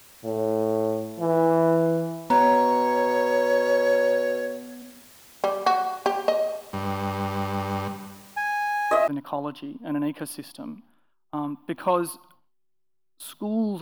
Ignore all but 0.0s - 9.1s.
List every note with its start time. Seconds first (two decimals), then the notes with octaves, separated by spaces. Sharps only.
0.25 A2
1.20 E3
2.30 B2 B3 C#5 A#5
5.44 G3
5.66 F#4
6.06 G4
6.28 D#5
6.73 G2
8.37 G#5
8.91 D#5 E5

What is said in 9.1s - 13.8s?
an ecology and an ecosystem. Um, because schools